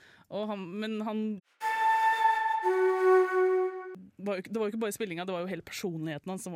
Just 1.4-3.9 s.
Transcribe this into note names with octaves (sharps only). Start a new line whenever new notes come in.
A5
F#4